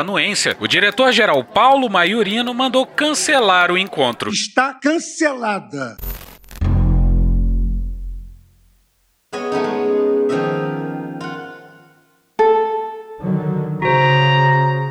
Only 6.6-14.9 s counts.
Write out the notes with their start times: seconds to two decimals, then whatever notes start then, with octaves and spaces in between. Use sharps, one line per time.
6.61 F1 F3
9.33 G#3 B3 C#5 D#5 G#5
9.52 A3 B3 C#4 D#4
9.64 G#3
10.29 D#3 F3 A#3 C#4 D#5 E5
11.21 F4 F#5
12.39 A4
13.22 D3 D#3 F#3
13.82 C#3 F#4 C5 A#5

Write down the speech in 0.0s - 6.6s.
anuência, o diretor-geral Paulo Maiorino mandou cancelar o encontro. Está cancelada.